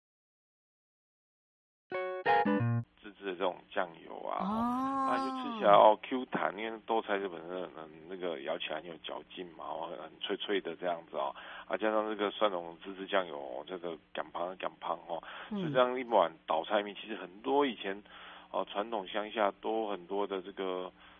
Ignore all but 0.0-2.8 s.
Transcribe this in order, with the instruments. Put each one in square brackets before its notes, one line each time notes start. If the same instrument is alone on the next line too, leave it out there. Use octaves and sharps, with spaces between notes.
[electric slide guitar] F#4 C#5
G#4 A#4 B4 F5 G5 G#5
G#3 D4 B4
A#2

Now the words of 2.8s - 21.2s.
自制的这种酱油啊，哦，啊，就吃起来哦 Q 弹，因为豆菜这本身很那个咬起来很有嚼劲嘛，哦，很脆脆的这样子哦，啊，加上这个蒜蓉自制酱油，这个干胖干胖哦，所以这样一碗倒菜面，其实很多以前哦传统乡下都很多的这个，